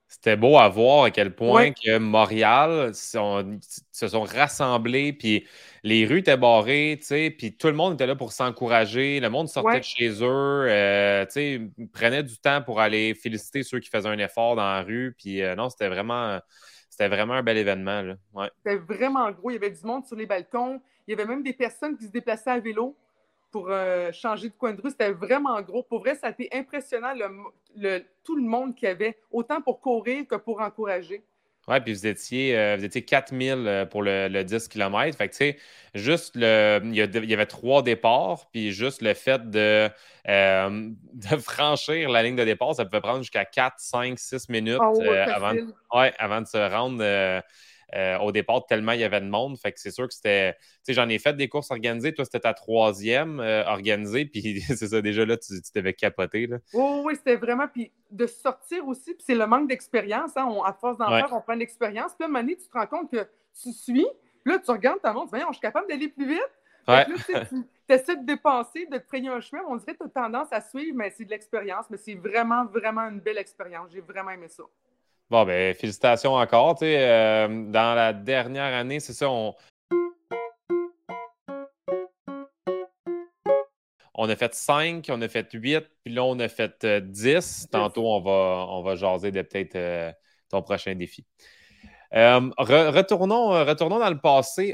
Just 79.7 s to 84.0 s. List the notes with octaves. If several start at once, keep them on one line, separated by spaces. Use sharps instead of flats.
F4
A#4 F5 B5
F4
A#4 F5 B5
C#4
F#4 C#5
C#4
F#4 C#5
F4
G#4 C#5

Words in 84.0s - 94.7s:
a fait 5, on a fait 8, puis là, on a fait 10. Euh, Tantôt, on va, on va jaser de peut-être euh, ton prochain défi. Euh, retournons, retournons dans le passé.